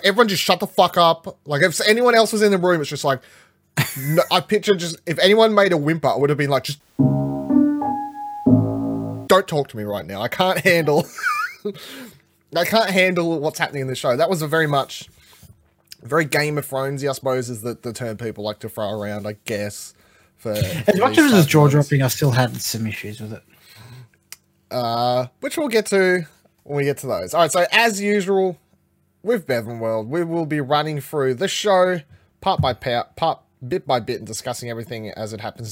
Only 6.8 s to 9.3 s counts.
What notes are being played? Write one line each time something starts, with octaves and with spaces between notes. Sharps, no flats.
C#2
D4
G#5
A1